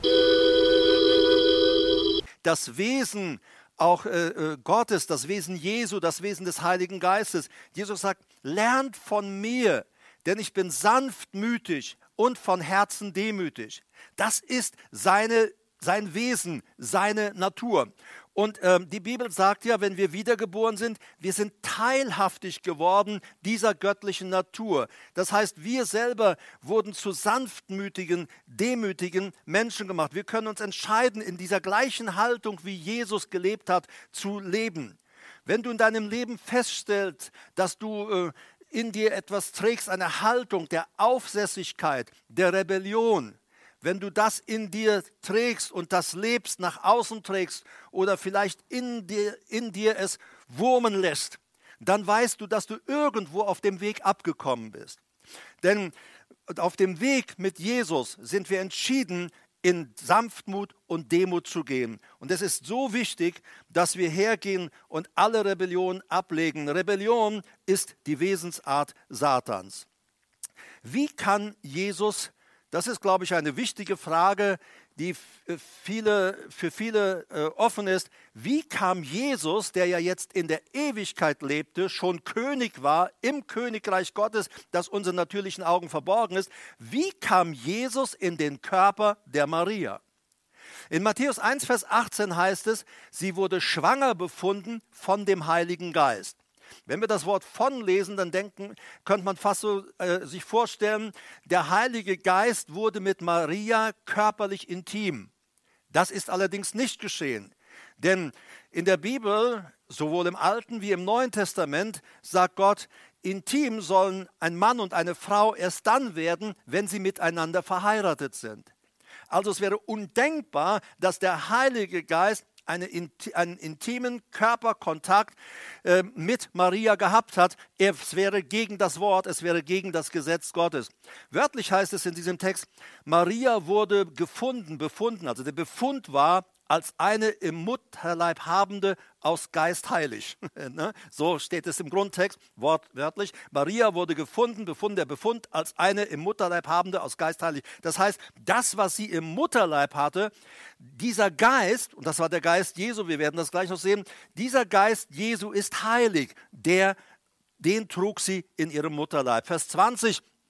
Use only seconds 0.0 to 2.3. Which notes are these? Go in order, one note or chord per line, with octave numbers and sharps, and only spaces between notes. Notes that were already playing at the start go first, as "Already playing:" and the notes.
E4 G4 G#4 B4